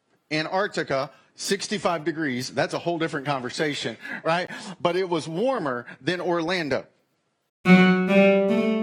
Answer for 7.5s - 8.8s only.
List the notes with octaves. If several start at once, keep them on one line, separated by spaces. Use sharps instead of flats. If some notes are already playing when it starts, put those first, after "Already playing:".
F#3
G3
A3